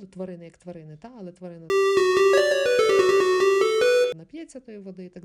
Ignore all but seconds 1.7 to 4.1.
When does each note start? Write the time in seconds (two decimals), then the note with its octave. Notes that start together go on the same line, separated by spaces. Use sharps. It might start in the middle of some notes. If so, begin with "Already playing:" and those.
Already playing: G4
1.97 F#4
2.17 G4
2.33 C#5
2.37 D5
2.51 C#5
2.66 B4
2.79 A4
2.89 G4
2.99 F#4
3.09 G4
3.20 F#4
3.40 G4
3.61 A4
3.81 B4